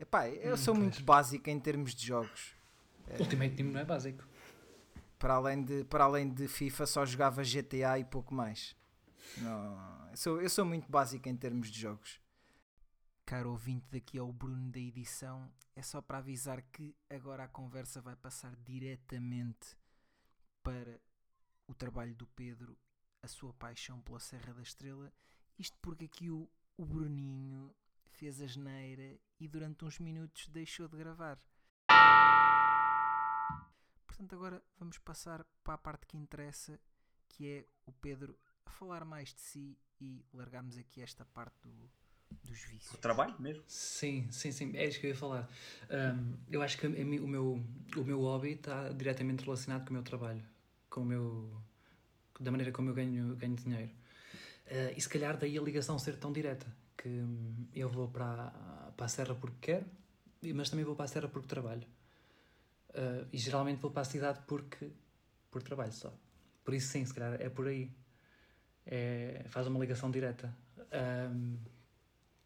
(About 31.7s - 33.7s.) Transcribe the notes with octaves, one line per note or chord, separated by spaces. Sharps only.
A5 B5 D6 E6 F6 A#6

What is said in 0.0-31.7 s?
Epá, eu Hum, sou muito pois. básico em termos de jogos. Ultimate Team não é básico. Para além de, para além de FIFA, só jogava GTA e pouco mais. Não, eu, sou, eu sou muito básico em termos de jogos. Caro ouvinte, daqui ao Bruno da edição, é só para avisar que agora a conversa vai passar diretamente para o trabalho do Pedro, a sua paixão pela Serra da Estrela. Isto porque aqui o, o Bruninho fez a geneira e durante uns minutos deixou de gravar.